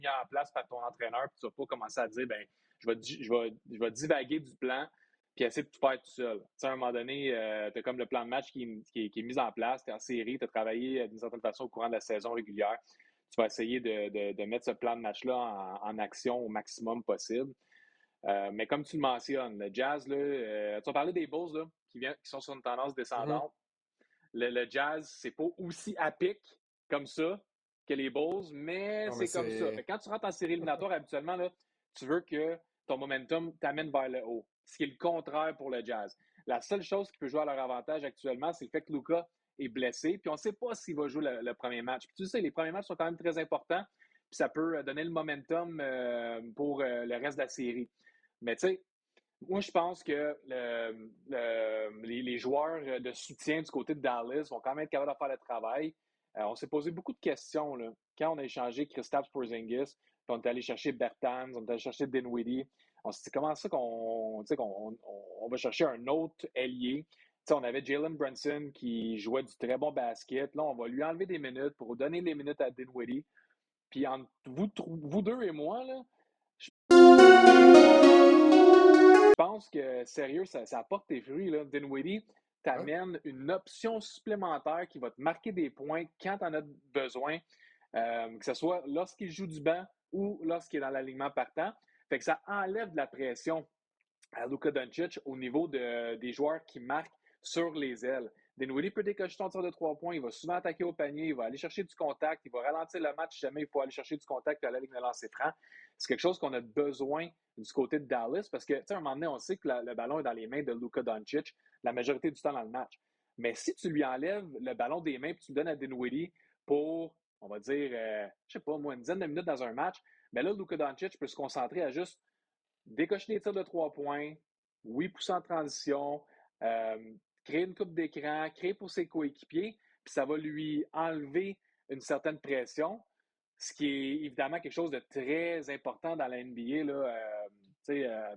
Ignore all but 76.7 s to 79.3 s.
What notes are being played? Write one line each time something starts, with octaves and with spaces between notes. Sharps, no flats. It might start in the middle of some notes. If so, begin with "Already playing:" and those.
C4 F4 F5
A#3 F#4 F#5
C4 F4 F5
C#4 D#4 D#5
C#4 F4 C#5
D#4
F#4
F4
F#4
D#4
F#4
G#4